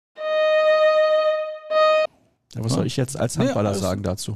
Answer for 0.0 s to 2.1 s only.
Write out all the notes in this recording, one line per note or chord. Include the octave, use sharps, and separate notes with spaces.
D#5
D#5